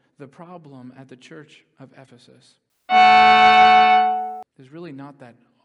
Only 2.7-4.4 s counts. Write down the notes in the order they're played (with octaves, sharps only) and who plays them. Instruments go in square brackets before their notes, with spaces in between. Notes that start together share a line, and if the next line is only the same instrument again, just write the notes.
[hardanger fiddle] A3 F#5